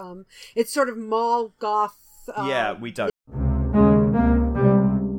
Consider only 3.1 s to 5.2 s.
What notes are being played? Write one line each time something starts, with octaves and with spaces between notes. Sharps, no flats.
C#2 C3
D#2 C#3 G#3
C#2 C3 A#3
C#2 C3 G3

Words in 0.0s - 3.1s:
Um it's sort of mall goth um, yeah we don't.